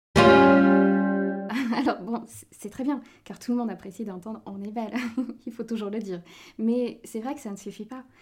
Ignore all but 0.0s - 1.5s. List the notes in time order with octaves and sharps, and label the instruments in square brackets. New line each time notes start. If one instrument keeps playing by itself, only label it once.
[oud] G3 C#4 F4